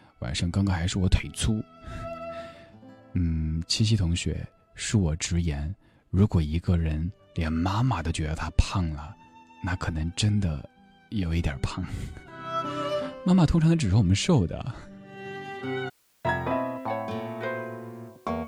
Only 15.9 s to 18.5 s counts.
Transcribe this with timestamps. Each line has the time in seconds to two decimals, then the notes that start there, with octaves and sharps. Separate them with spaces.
16.25 F1 E5 A#5 G#6
16.46 B2 C4 E4 B4 D#5 E5
16.85 A2 C#5 F#5 G5
17.08 A#2 A3
17.41 F#4 B4 C5
18.27 E2 A#3 C#6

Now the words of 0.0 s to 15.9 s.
晚上刚刚还说我腿粗。”嗯，七七同学，恕我直言，如果一个人。连妈妈都觉得他胖了，那可能真的有一点胖。妈妈通常只说我们瘦的。